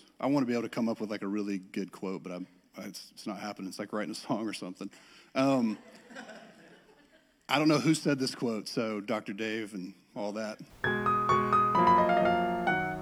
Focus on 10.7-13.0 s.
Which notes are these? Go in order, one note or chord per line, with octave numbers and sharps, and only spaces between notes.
B2 G#3 G#6
D#6
B2 G#3 C#6
D#6
F#2 F3 A#3 B5
B5
D#5
F5
D#5
F#2 F3 A#3 F5
F#2 D#3 F#3 F#5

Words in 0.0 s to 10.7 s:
I want to be able to come up with like a really good quote, but I'm, it's, it's not happening. It's like writing a song or something. Um, I don't know who said this quote, so Dr. Dave and all that.